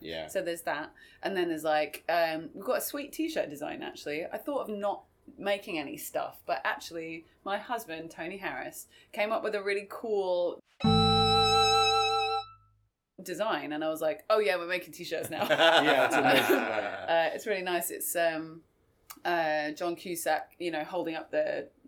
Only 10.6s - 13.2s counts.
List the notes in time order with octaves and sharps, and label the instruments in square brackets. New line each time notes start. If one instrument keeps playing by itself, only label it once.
[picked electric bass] G#1 E3 A3 [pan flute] A4 [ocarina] G5 [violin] E6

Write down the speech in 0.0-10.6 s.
Yeah. So there's that, and then there's like um, we've got a sweet T-shirt design. Actually, I thought of not making any stuff but actually my husband tony harris came up with a really cool